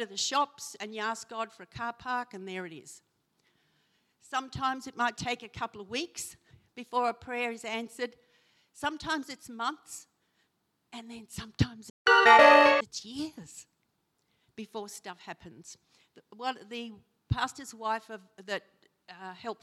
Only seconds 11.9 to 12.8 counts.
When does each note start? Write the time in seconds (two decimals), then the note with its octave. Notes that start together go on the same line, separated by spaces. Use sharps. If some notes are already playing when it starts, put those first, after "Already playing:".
12.07 G4 A#4 F#6
12.26 A#3 A5 A#6
12.39 D4 C#5 D#5
12.66 C#5